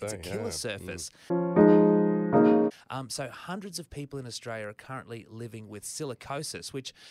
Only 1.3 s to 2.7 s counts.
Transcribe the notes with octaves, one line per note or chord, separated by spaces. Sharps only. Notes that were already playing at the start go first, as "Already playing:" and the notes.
Already playing: F3 C#4
F3 G#3 D#4
C#3 A#3 D#4